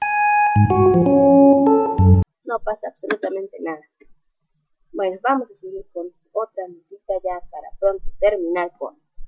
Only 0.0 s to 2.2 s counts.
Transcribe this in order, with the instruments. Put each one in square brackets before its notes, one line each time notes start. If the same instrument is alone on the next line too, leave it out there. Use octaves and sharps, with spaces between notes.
[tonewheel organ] G#5
G#2
F#4
F3
C#4
A4
F#2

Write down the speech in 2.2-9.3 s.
no pasa absolutamente nada. Bueno, vamos a seguir con otra notita ya para pronto terminar con